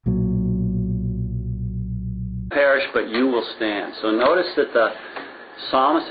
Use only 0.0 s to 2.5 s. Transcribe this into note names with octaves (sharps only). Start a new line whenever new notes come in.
B1 A#2 F#3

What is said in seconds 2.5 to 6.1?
perish, but you will stand. So notice that the psalmist